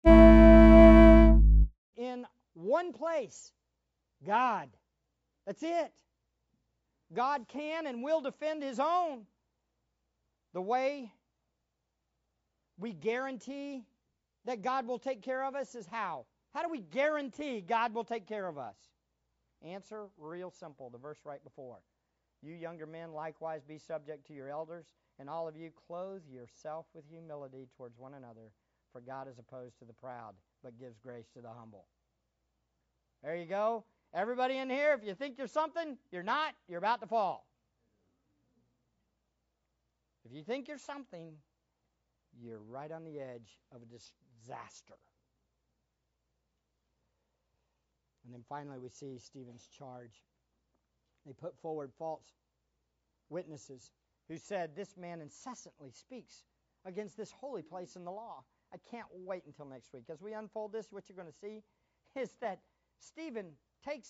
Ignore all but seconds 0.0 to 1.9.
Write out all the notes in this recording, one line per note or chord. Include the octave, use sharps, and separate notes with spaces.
G#1 A3 E4